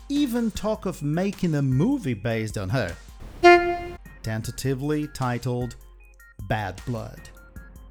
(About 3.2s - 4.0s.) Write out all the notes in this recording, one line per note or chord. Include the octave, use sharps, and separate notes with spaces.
F4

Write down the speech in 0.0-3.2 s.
even talk of making a movie based on her,